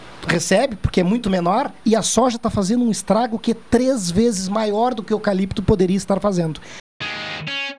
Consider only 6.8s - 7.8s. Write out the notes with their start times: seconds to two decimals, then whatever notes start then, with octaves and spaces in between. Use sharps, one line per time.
7.02 D#2 G#3
7.48 C#4